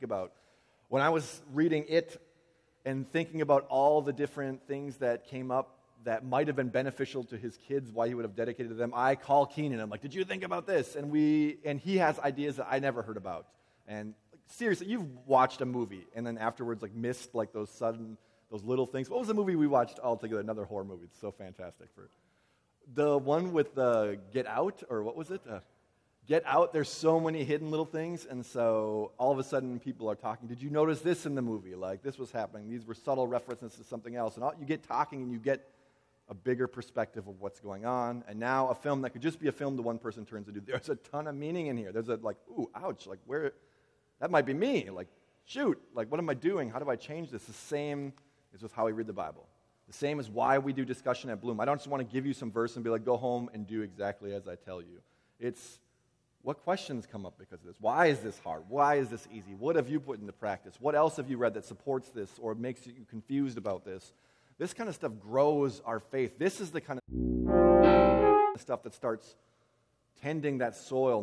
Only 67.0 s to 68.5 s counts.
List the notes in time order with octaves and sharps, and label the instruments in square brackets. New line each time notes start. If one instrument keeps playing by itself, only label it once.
[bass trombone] B1
[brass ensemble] F3 [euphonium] G3
[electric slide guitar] E4 C5
[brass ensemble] G4 G#4